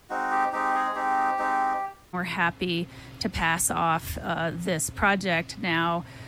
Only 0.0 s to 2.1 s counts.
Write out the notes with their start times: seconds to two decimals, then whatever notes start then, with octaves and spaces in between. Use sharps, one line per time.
0.10 G#3 C4 D#4 F#4
0.31 G4
0.52 G#3 C4 D#4 G4
0.75 G#3 G#4
0.95 G#3 C4 D#4 G4
1.39 G#3 C4 D#4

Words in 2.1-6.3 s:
we're happy to pass off uh, this project now